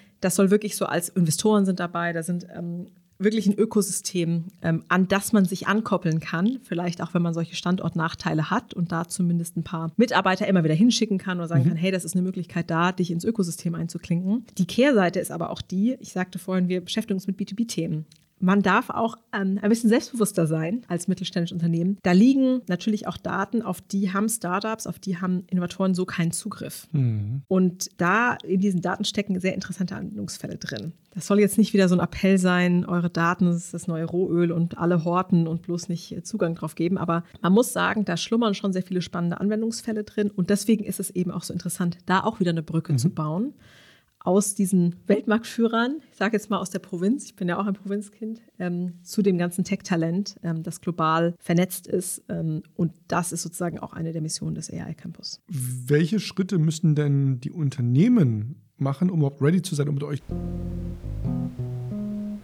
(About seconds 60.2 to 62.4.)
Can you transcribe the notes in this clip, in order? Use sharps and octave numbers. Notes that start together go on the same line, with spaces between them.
E1 F3
G#1
C3 F3 B3
B2
G#3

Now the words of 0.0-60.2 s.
Das soll wirklich so als Investoren sind dabei. Da sind ähm, wirklich ein Ökosystem, ähm, an das man sich ankoppeln kann. Vielleicht auch, wenn man solche Standortnachteile hat und da zumindest ein paar Mitarbeiter immer wieder hinschicken kann oder sagen mhm. kann, hey, das ist eine Möglichkeit da, dich ins Ökosystem einzuklinken. Die Kehrseite ist aber auch die, ich sagte vorhin, wir beschäftigen uns mit B2B-Themen man darf auch ähm, ein bisschen selbstbewusster sein als mittelständisches Unternehmen. Da liegen natürlich auch Daten, auf die haben Startups, auf die haben Innovatoren so keinen Zugriff. Mhm. Und da in diesen Daten stecken sehr interessante Anwendungsfälle drin. Das soll jetzt nicht wieder so ein Appell sein, eure Daten das ist das neue Rohöl und alle horten und bloß nicht äh, Zugang drauf geben. Aber man muss sagen, da schlummern schon sehr viele spannende Anwendungsfälle drin. Und deswegen ist es eben auch so interessant, da auch wieder eine Brücke mhm. zu bauen aus diesen Weltmarktführern, ich sage jetzt mal aus der Provinz, ich bin ja auch ein Provinzkind, ähm, zu dem ganzen Tech-Talent, ähm, das global vernetzt ist. Ähm, und das ist sozusagen auch eine der Missionen des AI Campus. Welche Schritte müssen denn die Unternehmen machen, um überhaupt ready zu sein, um mit euch